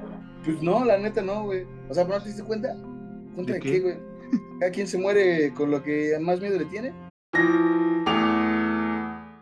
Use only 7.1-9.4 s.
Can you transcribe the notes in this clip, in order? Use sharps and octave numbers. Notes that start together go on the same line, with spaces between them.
E3 F3 A#6
E2 A3 D6 F7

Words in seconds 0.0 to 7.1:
Pues no, la neta no, güey. O sea, ¿no te diste cuenta? ¿Cuenta ¿De qué? güey? Cada quien se muere con lo que más miedo le tiene.